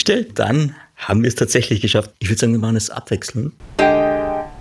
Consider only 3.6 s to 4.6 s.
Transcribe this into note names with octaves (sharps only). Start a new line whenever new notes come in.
D3 G#3 G4 D#5 G5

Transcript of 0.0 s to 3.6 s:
stellt. Dann haben wir es tatsächlich geschafft. Ich würde sagen, wir machen es abwechselnd.